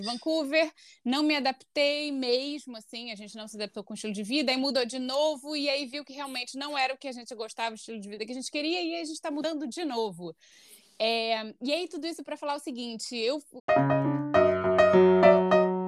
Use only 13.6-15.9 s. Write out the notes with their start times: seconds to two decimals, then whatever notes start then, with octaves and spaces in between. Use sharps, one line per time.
13.68 D#5 F5
13.76 C#3
13.90 D#5
14.05 D4
14.34 F#2 D#5
14.64 F#2
14.78 D#5
14.93 F#3
15.23 F#3 D5 E5
15.51 F#3 D#5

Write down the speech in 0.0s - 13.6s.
Vancouver, não me adaptei mesmo, assim, a gente não se adaptou com o estilo de vida, aí mudou de novo, e aí viu que realmente não era o que a gente gostava, o estilo de vida que a gente queria, e aí a gente tá mudando de novo. É, e aí, tudo isso para falar o seguinte: eu